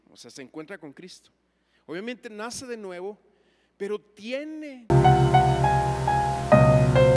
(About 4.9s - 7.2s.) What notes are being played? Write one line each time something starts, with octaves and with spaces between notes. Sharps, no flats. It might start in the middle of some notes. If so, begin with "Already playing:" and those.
Already playing: C#2 C3 F3
F#5
F#5
G#5
G#5
C#2 B2 F#3 D#5
C5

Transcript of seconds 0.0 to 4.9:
O sea, se encuentra con Cristo. Obviamente nace de nuevo, pero tiene,